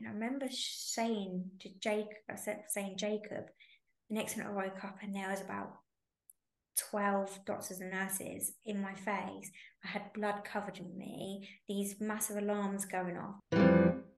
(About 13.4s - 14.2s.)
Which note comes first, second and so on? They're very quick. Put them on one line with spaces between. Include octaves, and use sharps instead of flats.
E3 G3 F2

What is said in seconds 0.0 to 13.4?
And I remember saying to Jake, I said, saying Jacob, the next minute I woke up and there was about 12 doctors and nurses in my face. I had blood covered in me, these massive alarms going off.